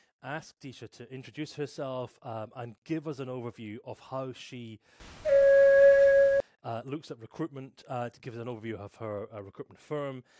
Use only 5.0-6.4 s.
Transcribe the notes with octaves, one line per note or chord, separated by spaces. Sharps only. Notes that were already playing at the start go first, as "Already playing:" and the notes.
D#5
C#5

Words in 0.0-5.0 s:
ask Disha to introduce herself um, and give us an overview of how she